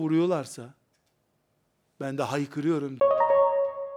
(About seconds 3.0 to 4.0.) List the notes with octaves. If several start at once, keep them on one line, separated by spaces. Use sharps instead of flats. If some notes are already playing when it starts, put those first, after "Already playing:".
C#5
D#5
A#5
C#5